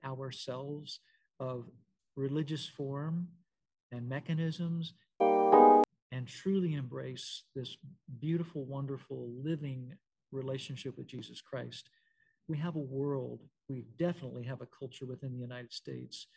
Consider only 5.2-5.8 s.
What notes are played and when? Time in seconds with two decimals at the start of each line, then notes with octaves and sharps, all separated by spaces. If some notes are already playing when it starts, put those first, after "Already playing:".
Already playing: G3 A#3 D#4 G5
5.52 G#3 B3 D#4 G#5